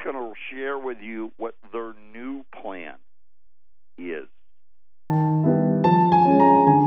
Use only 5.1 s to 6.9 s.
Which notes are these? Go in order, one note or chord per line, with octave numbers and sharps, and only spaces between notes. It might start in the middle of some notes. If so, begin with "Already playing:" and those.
Already playing: D#3 A5
G3 B3 E4
F3 A5
G#5
G#3 C#4
A#5
D3 G#5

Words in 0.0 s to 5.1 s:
going to share with you what their new plan is.